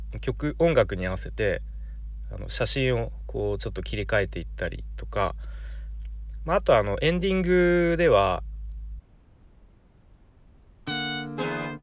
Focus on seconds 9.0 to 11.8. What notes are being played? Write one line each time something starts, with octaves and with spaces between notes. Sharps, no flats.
D3 A#3 F#5
E2 B3 G#4 C5